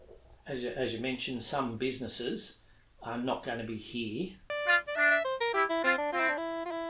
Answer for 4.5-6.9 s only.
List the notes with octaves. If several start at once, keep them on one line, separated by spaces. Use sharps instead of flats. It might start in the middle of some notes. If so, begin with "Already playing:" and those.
Already playing: D5
F4
D5
D4 E5
E5
C5
A#4
E4 G4
E4
C4 F4
D4
C4 F4
E4
D4
E4
F4
E4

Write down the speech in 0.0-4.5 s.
as you, as you mentioned, some businesses are not going to be here